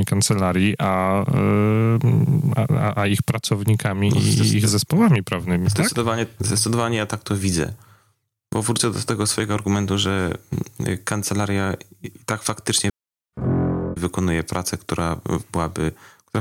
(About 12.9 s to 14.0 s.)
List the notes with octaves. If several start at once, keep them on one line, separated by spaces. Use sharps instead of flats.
F1